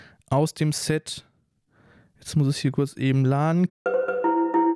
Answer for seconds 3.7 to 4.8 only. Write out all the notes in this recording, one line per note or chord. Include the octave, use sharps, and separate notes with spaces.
B4
C5
B4
E4
E4